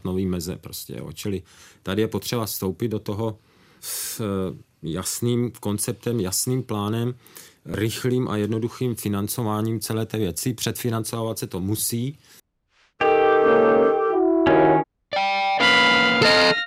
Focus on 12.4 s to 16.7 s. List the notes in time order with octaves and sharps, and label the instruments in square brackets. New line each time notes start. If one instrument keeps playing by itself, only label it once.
[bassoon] D#3 [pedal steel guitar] G4 [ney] A4
[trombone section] C#2 A#3 C#4
E4 F#4
[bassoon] D#2 [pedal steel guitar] D#3 C#4
[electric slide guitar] D5 G5
[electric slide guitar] A#3 C#4 B4 [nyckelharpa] F5 [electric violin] B5
[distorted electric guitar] A4 D#5 [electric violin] F6 A#6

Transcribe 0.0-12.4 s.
nový meze. Prostě, jo. Čili tady je potřeba vstoupit do toho s jasným konceptem, jasným plánem, rychlým a jednoduchým financováním celé té věci. Předfinancovat se to musí,